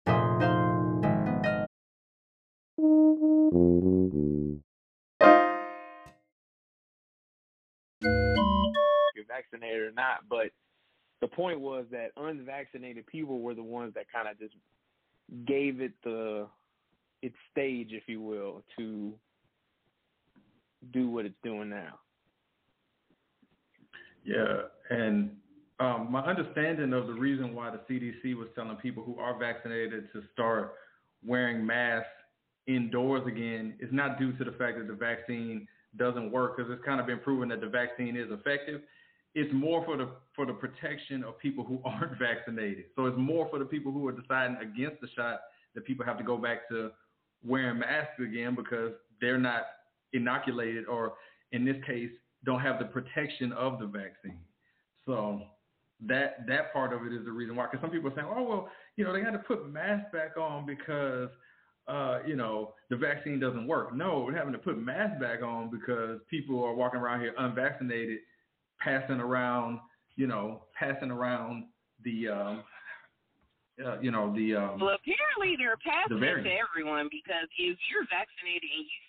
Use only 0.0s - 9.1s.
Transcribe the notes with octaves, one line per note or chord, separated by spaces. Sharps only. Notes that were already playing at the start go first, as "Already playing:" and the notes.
F1 A#2 G#4 E5 C6 D#6
D#4 C5 F5 C6
G#1 G#3 E5
B3
D#5 F6
D#4
D#4
F2
F#2
D2
D#4 F4 C5 D#5
D2 G#2 B4 F5 F#6
D2 G3 B5 C6
D5 C#6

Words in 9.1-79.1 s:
you're vaccinated or not. But the point was that unvaccinated people were the ones that kind of just gave it the its stage, if you will, to do what it's doing now. Yeah, and um, my understanding of the reason why the CDC was telling people who are vaccinated to start wearing masks indoors again is not due to the fact that the vaccine doesn't work, because it's kind of been proven that the vaccine is effective. It's more for the for the protection of people who aren't vaccinated. So it's more for the people who are deciding against the shot that people have to go back to wearing masks again because they're not inoculated or in this case don't have the protection of the vaccine. So that that part of it is the reason why. Because some people are saying, oh well, you know, they had to put masks back on because uh, you know the vaccine doesn't work. No, we're having to put masks back on because people are walking around here unvaccinated, passing around, you know, passing around the, um, uh, you know, the. Um, Well, apparently they're passing The it to everyone because if you're vaccinated and you